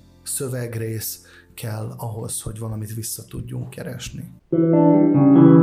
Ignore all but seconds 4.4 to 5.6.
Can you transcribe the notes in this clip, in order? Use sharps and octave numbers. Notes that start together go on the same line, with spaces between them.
E3
D4
G3
C#3
E3